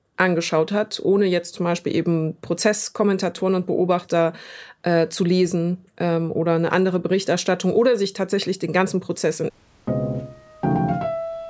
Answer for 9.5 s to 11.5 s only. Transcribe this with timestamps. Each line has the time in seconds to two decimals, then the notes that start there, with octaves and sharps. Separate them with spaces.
9.87 C#2 B2 G#3 C4 D#5
10.63 F1 D#2 C#3 F#3 A3 G5
10.76 G5
10.88 F5
11.01 E5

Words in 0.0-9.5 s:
angeschaut hat, ohne jetzt zum Beispiel eben Prozesskommentatoren und Beobachter äh, zu lesen ähm, oder eine andere Berichterstattung oder sich tatsächlich den ganzen Prozess in